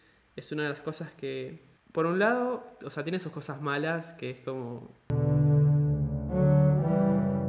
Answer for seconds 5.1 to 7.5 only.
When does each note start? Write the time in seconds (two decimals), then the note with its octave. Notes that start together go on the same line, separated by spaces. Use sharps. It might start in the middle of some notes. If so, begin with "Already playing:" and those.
Already playing: E2 B2 D3
5.80 D2 C#3
6.31 D3 F#3
6.83 F#2 C#3 E3 G3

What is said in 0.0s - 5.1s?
es una de las cosas que, por un lado, o sea, tiene sus cosas malas, que es como